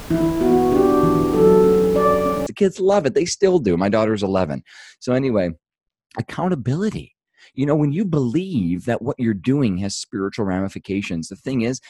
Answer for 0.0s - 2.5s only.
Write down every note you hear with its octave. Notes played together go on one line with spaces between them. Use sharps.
E3 E4
B3 F#4
D4 G4
E3
F#3 A4
C#4
C#4 D5
C#4